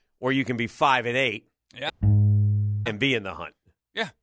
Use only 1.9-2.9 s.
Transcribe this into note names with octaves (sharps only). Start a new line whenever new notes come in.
G#2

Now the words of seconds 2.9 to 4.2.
and be in the hunt. Yeah.